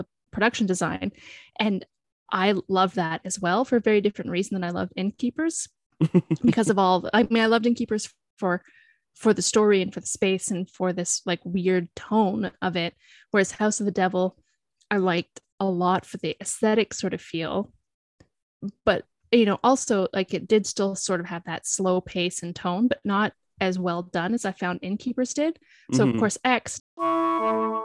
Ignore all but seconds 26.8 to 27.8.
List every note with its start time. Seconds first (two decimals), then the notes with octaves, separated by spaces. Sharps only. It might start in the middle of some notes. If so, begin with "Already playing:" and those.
27.00 E4 C#6
27.39 A3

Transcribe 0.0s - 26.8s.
the production design. And I love that as well for a very different reason than I loved Innkeepers because of all I mean I loved Innkeepers for for the story and for the space and for this like weird tone of it whereas House of the Devil I liked a lot for the aesthetic sort of feel but you know also like it did still sort of have that slow pace and tone but not as well done as I found Innkeepers did so Mhm. of course X